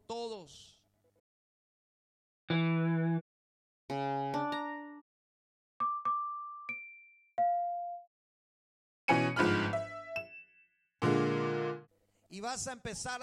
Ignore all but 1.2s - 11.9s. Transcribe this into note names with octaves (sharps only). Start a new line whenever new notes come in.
E3
C#3
D4
A#5
D6
D6
D7
F5
B2 E3 C#4 G#5 C#7 D#7
G1 G#2 F3 B5 F6
E5
E7
A#2 D3 G#3 A#3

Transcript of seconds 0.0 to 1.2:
todos.